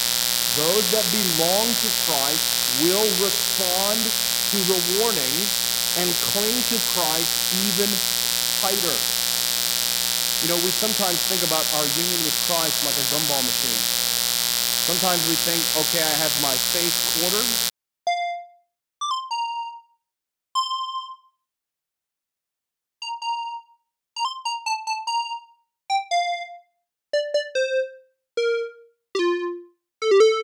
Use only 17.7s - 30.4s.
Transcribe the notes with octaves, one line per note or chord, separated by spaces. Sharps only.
F5
D6
C6
A#5
C6
A#5
A#5
A#5
C6
A#5
A5
A5
A#5
G5
F5
D5
D5
C5
A#4
G4
F4
A4
G4
A4